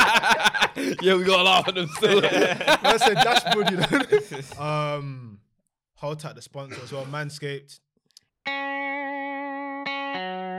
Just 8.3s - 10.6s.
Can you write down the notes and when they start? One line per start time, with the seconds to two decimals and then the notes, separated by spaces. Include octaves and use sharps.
8.47 C#4
9.87 C#4
10.14 F#3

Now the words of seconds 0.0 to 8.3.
we got a lot of them still. I said dashboard, you know. um, hold tight the sponsor as well. Manscaped.